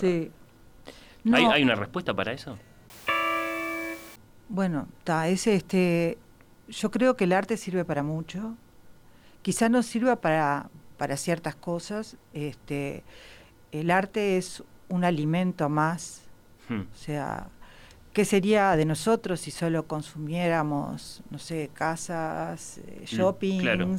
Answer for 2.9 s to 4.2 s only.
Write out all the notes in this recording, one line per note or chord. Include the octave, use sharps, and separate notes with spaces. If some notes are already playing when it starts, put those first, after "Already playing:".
E4 C#5 D5